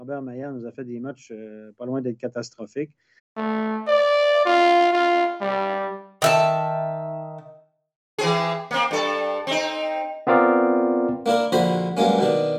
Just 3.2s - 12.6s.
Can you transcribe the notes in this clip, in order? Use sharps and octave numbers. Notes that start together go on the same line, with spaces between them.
A3
D5
F4
F4
G3
D#3 E5 A5
E3 C4 G#4
A#3 C4
G2 A4
C4 D#4
B3 C4 F4 A#4 D5
A#3 D4 E4 A#4
A#1 D3 F#4 C5 A#5 B5
G2 F#3 G#3 A#3 C#4
B2 D#3 D4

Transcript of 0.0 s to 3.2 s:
Robert Mayer nous a fait des matchs euh, pas loin d'être catastrophiques.